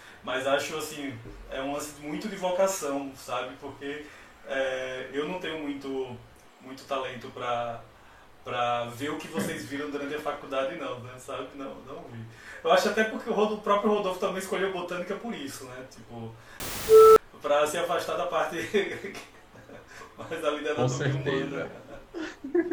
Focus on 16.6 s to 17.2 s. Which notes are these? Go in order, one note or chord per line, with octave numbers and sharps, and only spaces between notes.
A4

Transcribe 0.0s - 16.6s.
mas acho assim, é um lance muito de vocação, sabe? Porque é, eu não tenho muito, muito talento para para ver o que vocês viram durante a faculdade, não, né? Sabe? Não, não vi. Eu acho até porque o, próprio Rodolfo também escolheu botânica por isso, né? Tipo,